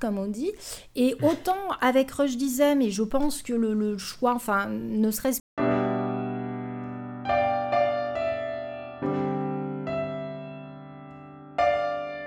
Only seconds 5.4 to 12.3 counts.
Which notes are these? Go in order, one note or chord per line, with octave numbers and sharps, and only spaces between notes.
B2 G3 D4 E5
G5
D5 F5
D5 F5
E5
D3 G3 C4
E5
D5 F5